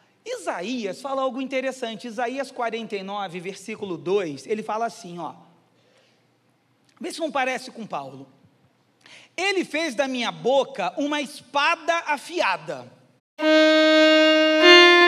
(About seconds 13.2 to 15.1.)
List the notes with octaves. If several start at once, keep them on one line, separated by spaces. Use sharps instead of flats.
D#4
F4